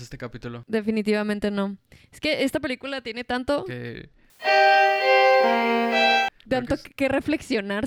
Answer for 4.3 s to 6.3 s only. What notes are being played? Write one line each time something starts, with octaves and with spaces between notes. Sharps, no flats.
G4 D#5
G4 C5
A#3
E5 G5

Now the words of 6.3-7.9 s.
tanto que que reflexionar